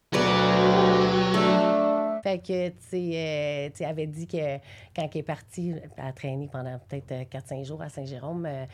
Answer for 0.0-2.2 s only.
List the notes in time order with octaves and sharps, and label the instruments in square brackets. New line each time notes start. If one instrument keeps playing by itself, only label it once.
[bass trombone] D2 [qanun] B2 B4 D5 [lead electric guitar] F#3
[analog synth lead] G4
[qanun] A3 [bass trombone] D4 [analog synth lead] E5